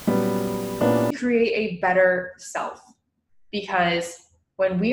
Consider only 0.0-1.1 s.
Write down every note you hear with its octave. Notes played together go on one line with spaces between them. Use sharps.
A#2 F#3 G3 B3 C#4
A#2 A#3 B3 C#4 D4 E4 B4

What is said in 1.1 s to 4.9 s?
create a better self. Because when we